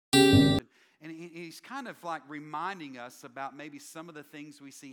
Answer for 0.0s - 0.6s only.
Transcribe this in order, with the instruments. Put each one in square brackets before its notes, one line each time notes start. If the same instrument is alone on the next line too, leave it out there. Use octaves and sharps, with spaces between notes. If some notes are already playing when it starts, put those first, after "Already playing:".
[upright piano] C#3 [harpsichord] G4
[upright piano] G#1